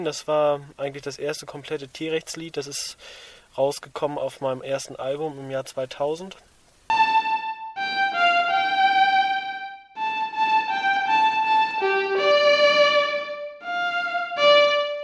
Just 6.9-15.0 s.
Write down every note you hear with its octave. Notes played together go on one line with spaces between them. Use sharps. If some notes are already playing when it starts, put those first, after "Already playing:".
Already playing: A5
G5
F5
G5
A5
A5
G5
A5
A5
G4
D5
F5
D5